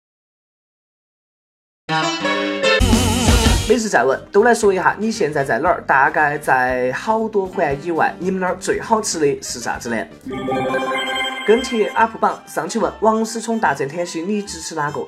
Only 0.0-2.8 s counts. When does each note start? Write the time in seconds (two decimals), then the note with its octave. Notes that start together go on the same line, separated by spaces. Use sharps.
1.89 D#3
2.02 E4
2.20 G2 C#5
2.63 G#3 A4 C5